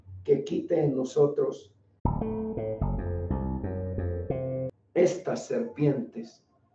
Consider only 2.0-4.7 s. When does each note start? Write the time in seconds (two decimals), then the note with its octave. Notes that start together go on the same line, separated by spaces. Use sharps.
2.05 D1
2.21 A3
2.57 A2
2.81 F#1
2.98 F2
3.30 C2
3.63 F#2
3.98 F2
4.30 C3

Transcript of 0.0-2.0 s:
que quite en nosotros